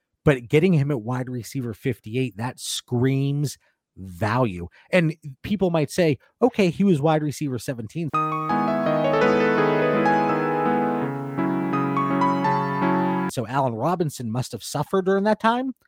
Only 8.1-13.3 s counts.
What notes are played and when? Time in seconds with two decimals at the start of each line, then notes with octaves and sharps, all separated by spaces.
8.13 D#3 D#6
8.32 C#6
8.49 G#3 B3 E4 G#5
8.68 E5
8.86 D#3 D#5
9.04 C#5
9.13 A4
9.21 G#3 B3 E4 B4
9.40 A4
9.58 D#3 G#4
9.82 B4
9.93 G#3 B3 E4
10.06 G#5
10.29 D#3 E6
10.65 G#3 B3 E4
11.01 C#3
11.38 F#3 C#4 E4
11.73 C#3 D#6
11.97 C#6
12.09 F#3 C#4 E4
12.21 B5
12.44 C#3 A5
12.81 F#3 C#4 E4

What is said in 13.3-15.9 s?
So Allen Robinson must have suffered during that time.